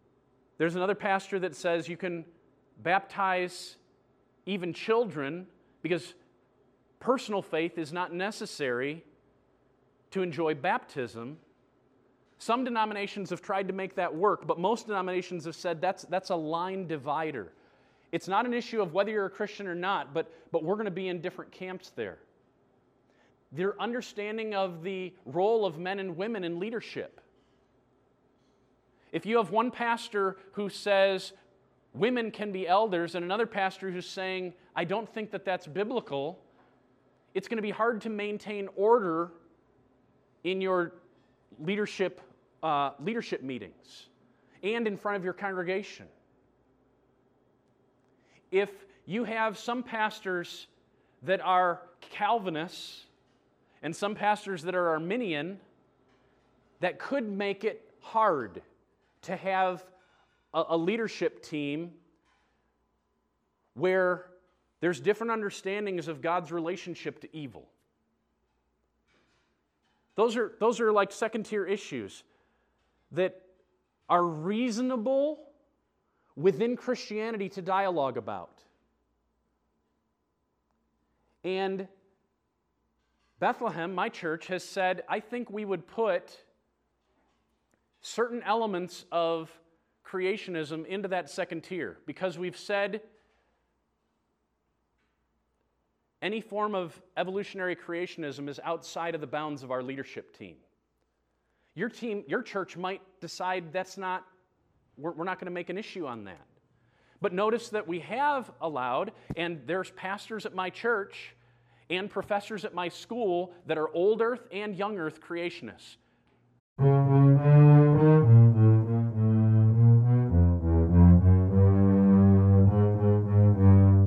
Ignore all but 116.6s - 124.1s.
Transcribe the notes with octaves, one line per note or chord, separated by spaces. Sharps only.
C#3
C#3
D3
D#3
A#2
A2
A#2
A2
A#2
B2
F2
E2
F2
F#2
G2
G#2
G#2
G#2
G2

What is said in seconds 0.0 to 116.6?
there's another pastor that says you can baptize even children because personal faith is not necessary to enjoy baptism. Some denominations have tried to make that work, but most denominations have said that's, that's a line divider. It's not an issue of whether you're a Christian or not, but, but we're going to be in different camps there. Their understanding of the role of men and women in leadership if you have one pastor who says women can be elders and another pastor who's saying, I don't think that that's biblical, it's going to be hard to maintain order in your leadership, uh, leadership meetings and in front of your congregation. If you have some pastors that are Calvinists and some pastors that are Arminian, that could make it hard to have a, a leadership team where there's different understandings of God's relationship to evil. Those are, those are like second tier issues that are reasonable within Christianity to dialogue about. And Bethlehem, my church, has said, I think we would put certain elements of creationism into that second tier because we've said any form of evolutionary creationism is outside of the bounds of our leadership team. Your team, your church might decide that's not, we're, we're not going to make an issue on that. But notice that we have allowed, and there's pastors at my church and professors at my school that are old earth and young earth creationists.